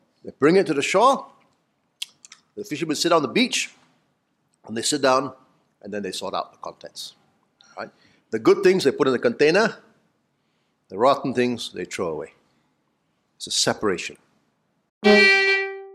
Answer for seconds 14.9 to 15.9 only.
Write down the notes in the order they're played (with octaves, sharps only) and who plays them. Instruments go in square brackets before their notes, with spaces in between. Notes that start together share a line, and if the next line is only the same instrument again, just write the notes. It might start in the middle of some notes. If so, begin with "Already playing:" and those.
[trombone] G#3 [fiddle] G4